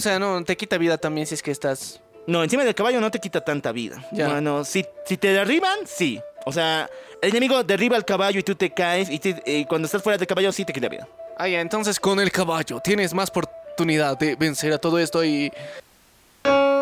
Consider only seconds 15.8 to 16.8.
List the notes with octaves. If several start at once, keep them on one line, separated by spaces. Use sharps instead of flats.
C#4